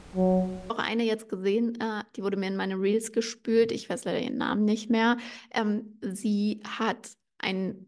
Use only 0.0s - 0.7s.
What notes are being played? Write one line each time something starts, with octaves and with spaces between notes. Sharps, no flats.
F#3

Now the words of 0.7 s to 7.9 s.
auch eine jetzt gesehen, äh, die wurde mir in meine Reels gespült. Ich weiß leider ihren Namen nicht mehr. Ähm, sie hat einen